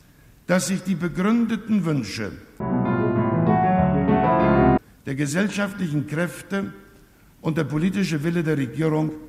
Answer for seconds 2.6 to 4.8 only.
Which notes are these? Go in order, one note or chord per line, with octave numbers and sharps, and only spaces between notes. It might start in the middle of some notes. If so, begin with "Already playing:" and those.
Already playing: C2 F#3 A3 E4
B2
A2 F4
G#3
A2
E3
A3 F#4
F#3
D2
C#3
A3 F#4
F3 E4
C#2 F4
C3 F#4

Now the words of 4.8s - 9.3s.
der gesellschaftlichen Kräfte und der politische Wille der Regierung